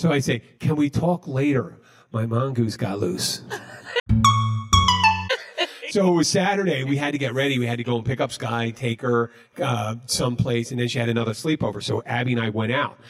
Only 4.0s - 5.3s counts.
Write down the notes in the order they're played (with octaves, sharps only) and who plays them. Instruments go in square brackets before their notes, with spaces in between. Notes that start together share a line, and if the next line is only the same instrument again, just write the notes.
[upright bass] A2
[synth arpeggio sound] C#6
[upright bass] F#2 [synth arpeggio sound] C#6
[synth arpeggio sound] B5
A5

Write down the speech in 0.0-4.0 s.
So I say, can we talk later? My mongoose got loose.